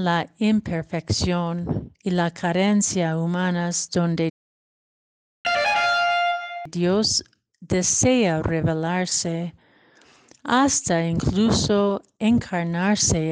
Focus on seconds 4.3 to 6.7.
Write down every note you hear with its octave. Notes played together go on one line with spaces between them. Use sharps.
F5
D5
G#5
F5